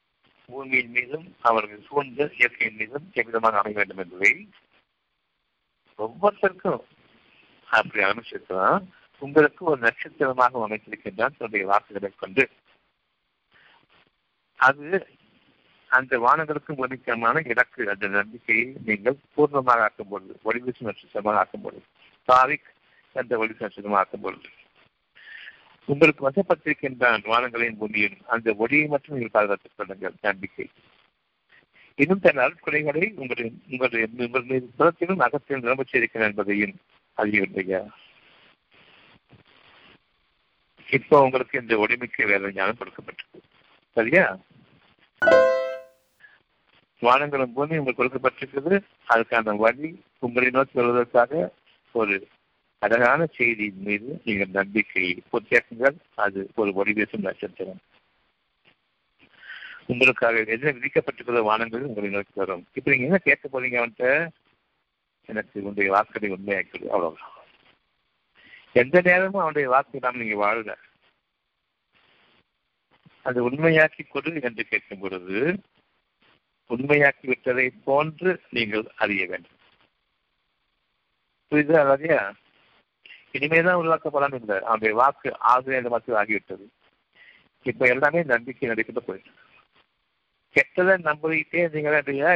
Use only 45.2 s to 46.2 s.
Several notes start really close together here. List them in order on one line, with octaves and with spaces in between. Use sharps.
F#6 E5 C5